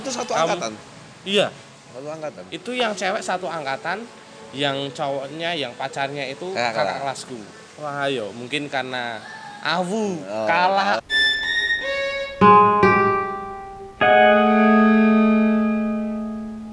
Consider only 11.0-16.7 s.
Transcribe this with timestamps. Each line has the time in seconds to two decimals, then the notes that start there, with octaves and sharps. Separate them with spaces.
11.10 A6
11.45 A#6
11.82 C#5
12.41 G#3
12.83 G4
14.01 A3 G#4 D#5 F#5